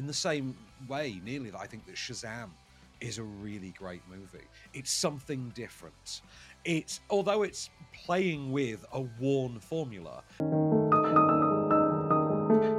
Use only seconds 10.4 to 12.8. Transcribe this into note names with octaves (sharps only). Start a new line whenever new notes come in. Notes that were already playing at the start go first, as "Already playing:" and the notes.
Already playing: D#3 C#4
D#3
A3
D#4 D#6
E6
D#3 D#6
D#3 E6
D#6
G#3
D#4 E6
D#3
D#3 D#6
G#3
A3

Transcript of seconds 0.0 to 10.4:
In the same way, nearly that I think that Shazam is a really great movie. It's something different. It's although it's playing with a worn formula